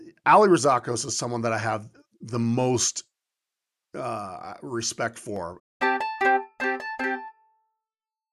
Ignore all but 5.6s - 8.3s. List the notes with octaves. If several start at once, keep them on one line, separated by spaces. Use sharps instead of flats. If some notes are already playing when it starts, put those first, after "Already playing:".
C4 G4 A5
A5
C4 G4
C4 G4 A5
A5
C4 G4 A5